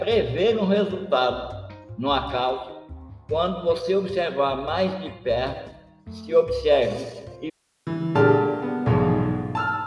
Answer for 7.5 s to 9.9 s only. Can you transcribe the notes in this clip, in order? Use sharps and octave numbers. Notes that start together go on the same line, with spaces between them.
E3
A#2 D3 G#3 G4 A5 F6
B3
B1 E2 G#2 F3
A5 E6 F6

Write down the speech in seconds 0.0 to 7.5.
prever um resultado no acaso, quando você observar mais de perto, se observe e